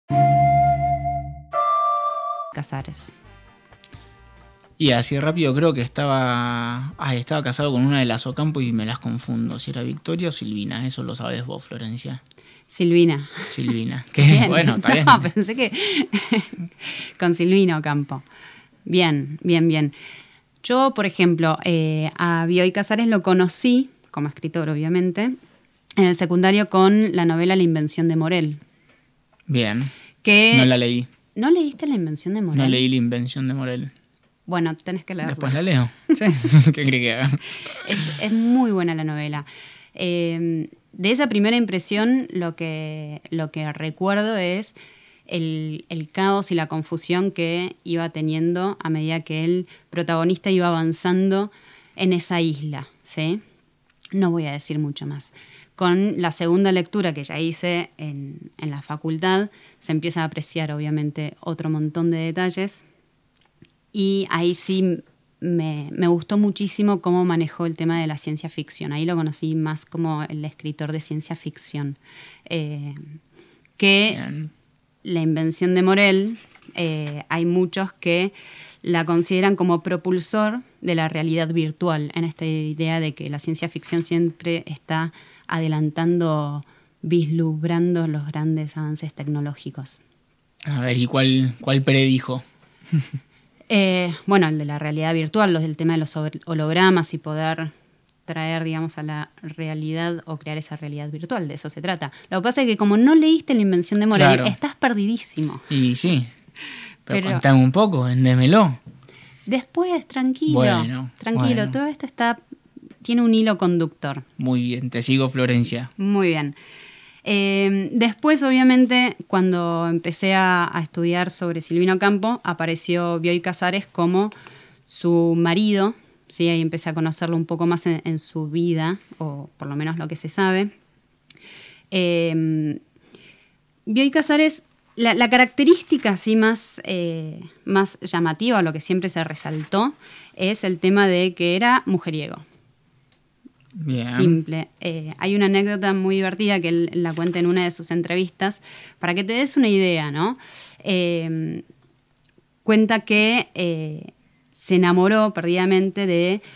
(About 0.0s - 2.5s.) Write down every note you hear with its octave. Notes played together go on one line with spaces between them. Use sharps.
C#2 D3 F5
D5 E5 F5 D6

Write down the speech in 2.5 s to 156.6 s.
Casares? Y así rápido creo que estaba. Ah, estaba casado con una de las Ocampo y me las confundo. Si era Victoria o Silvina, eso lo sabes vos, Florencia. Silvina. Silvina. Que Bien. bueno, está bien. No, pensé que con Silvino Campo. Bien, bien, bien. Yo, por ejemplo, eh, a Bioy Casares lo conocí, como escritor obviamente, en el secundario con la novela La Invención de Morel. Bien. Que No la leí. ¿No leíste La Invención de Morel? No leí la invención de Morel. Bueno, tenés que leerla. Después la leo. Sí. ¿Qué cree que haga? Es, es muy buena la novela. Eh, de esa primera impresión, lo que, lo que recuerdo es el, caos y la confusión que iba teniendo a medida que el protagonista iba avanzando en esa isla. ¿sí? No voy a decir mucho más. Con la segunda lectura que ya hice en, en la facultad, se empieza a apreciar obviamente otro montón de detalles y ahí sí me, me gustó muchísimo cómo manejó el tema de la ciencia ficción. Ahí lo conocí más como el escritor de ciencia ficción. Eh, que Bien. la invención de Morel, eh, hay muchos que la consideran como propulsor de la realidad virtual, en esta idea de que la ciencia ficción siempre está adelantando, vislumbrando los grandes avances tecnológicos. A ver, ¿y cuál, cuál predijo? Eh, bueno, el de la realidad virtual, los del tema de los hol- hologramas y poder traer, digamos, a la realidad o crear esa realidad virtual, de eso se trata. Lo que pasa es que como no leíste la invención de Morel, Claro. estás perdidísimo. Y sí. Pero, Pero- contame un poco, vendémelo. Después, tranquilo, Bueno, tranquilo, bueno. todo esto está, tiene un hilo conductor. Muy bien, te sigo, Florencia. Muy bien. Eh, después, obviamente, cuando empecé a, estudiar sobre Silvino Campo, apareció Bioy Casares como su marido. ¿sí? Ahí empecé a conocerlo un poco más en, su vida, o por lo menos lo que se sabe. Eh, Bioy Casares, la, la característica así más, eh, más llamativa, lo que siempre se resaltó, es el tema de que era mujeriego Simple. Eh, hay una anécdota muy divertida que él la cuenta en una de sus entrevistas, para que te des una idea, ¿no? Eh, cuenta que eh, se enamoró perdidamente de